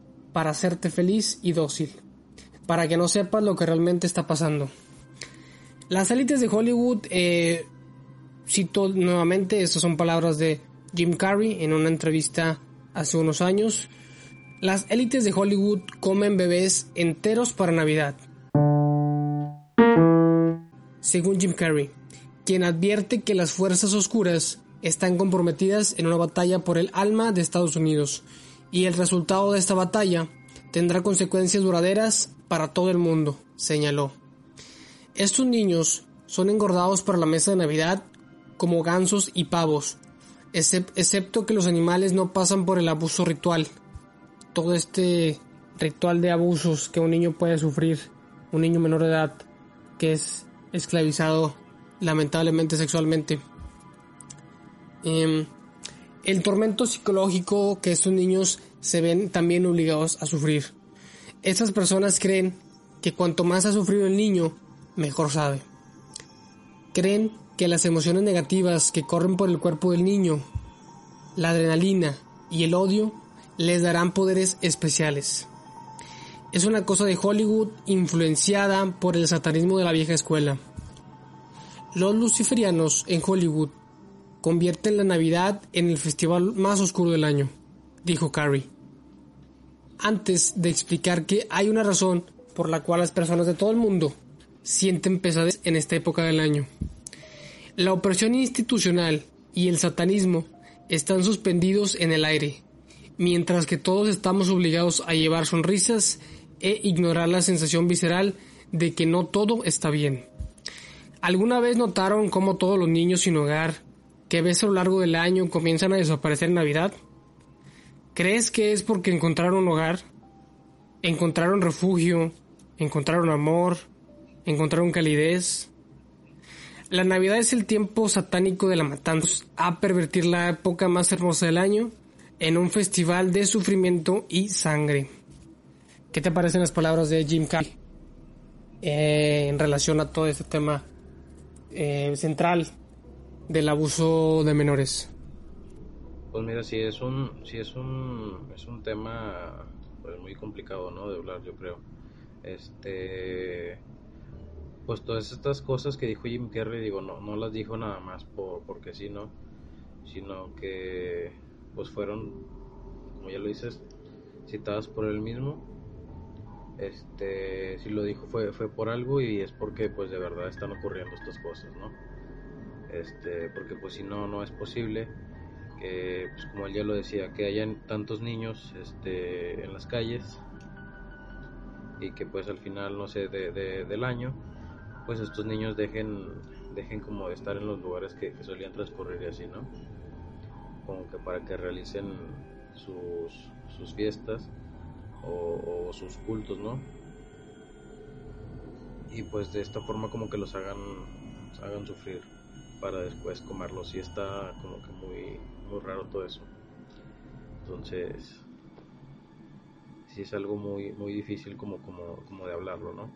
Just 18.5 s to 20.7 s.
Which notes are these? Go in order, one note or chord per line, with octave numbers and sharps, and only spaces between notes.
D3
A#3
E3